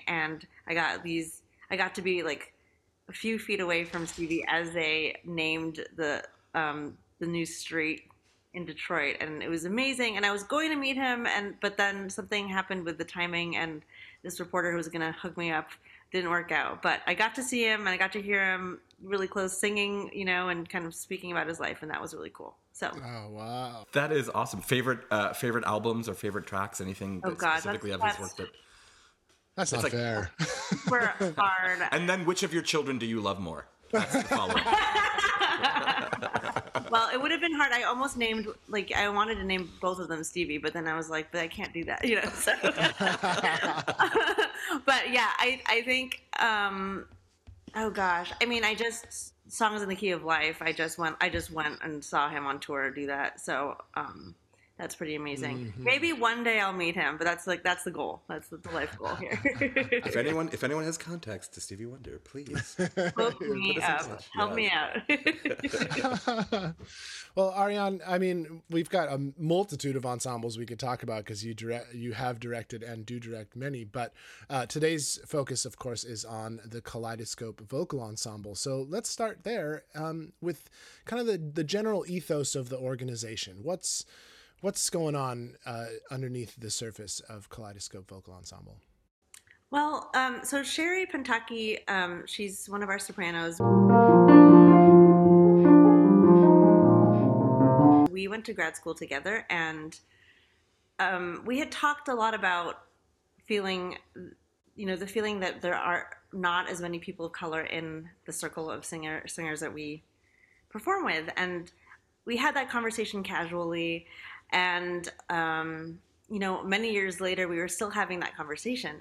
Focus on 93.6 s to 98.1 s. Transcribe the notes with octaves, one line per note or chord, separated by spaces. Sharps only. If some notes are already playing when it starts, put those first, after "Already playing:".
Already playing: A#2 G3 A#3
G3
A#3
F3
D4
F3
F4
F3
F4
F3
G#4
D4
G#4
G3
F3
D#4
G#3
A#2
G#3
C3
C3
C3
D3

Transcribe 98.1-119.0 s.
We went to grad school together, and um, we had talked a lot about feeling, you know, the feeling that there are not as many people of color in the circle of singer singers that we perform with, and we had that conversation casually, and um, you know, many years later, we were still having that conversation.